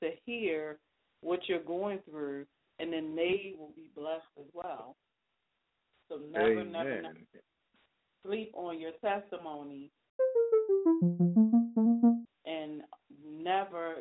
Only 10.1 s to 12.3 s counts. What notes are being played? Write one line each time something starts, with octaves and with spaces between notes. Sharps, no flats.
C5
A#4
A4
G4
E4
F3
F3
A3
A#3
A3
A#3
A#3